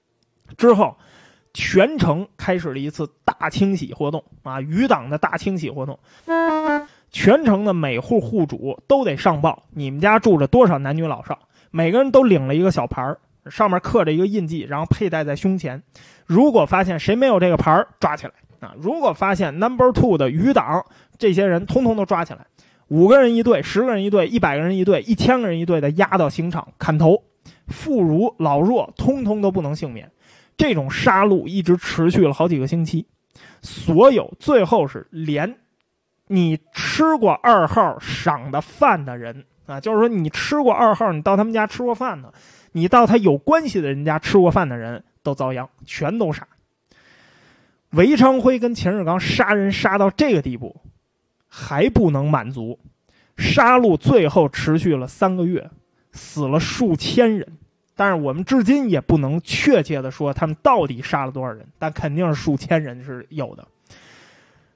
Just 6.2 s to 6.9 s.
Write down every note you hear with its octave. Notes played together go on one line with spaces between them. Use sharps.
E4
D#4
D4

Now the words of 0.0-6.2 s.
之后，全城开始了一次大清洗活动啊，余党的大清洗活动，